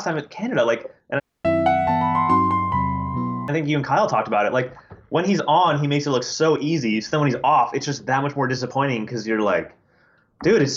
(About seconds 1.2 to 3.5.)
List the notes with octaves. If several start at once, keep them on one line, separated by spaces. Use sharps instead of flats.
F#2 D#3 F#3 C4 E4 E5
F#5
G2 E3 B3 A5
B5
C6
G2 F#3 C4 D#4 F#4 C6
C6
E2 C3 F#3 C4 B5
B2 F#3 B3 E4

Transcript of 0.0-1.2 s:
time at Canada, like, and